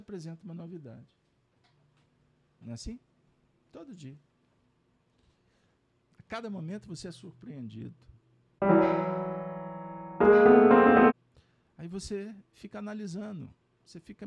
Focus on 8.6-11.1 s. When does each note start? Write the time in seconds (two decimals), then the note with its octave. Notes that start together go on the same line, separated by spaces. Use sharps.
8.62 G3
8.69 E3 F#3
10.20 G#3 A#3
10.45 A3 B3
10.71 A#3 C4
10.87 C4
10.96 A3 B3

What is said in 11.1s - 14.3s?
Aí você fica analisando você fica